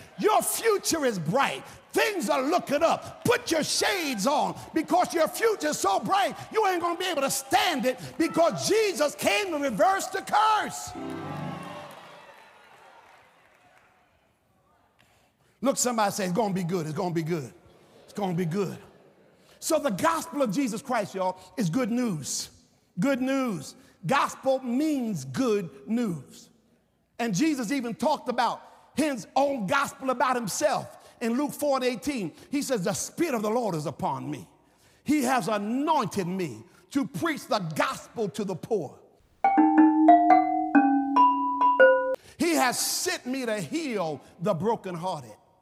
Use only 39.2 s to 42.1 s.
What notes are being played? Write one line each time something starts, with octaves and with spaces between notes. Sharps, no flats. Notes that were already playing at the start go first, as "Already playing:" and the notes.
G5
D#4
D#4
F5
F#5
C#4
B5
B5
C5